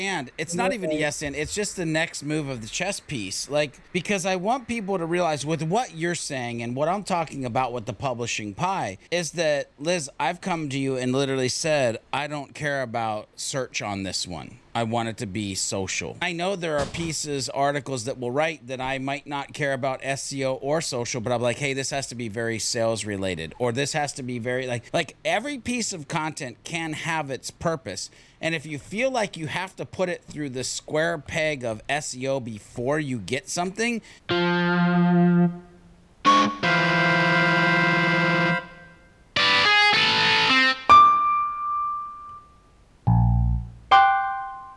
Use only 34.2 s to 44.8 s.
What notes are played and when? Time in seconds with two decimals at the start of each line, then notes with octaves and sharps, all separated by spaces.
34.31 F3
36.26 G#3 D4 C5 C#6
36.63 E3 F3 C5 F5 B5
39.37 B4 D5
39.65 G#4
39.94 A4 B4
40.49 C4
40.90 D6
43.07 A#1
43.91 G5 C6 D6 F#6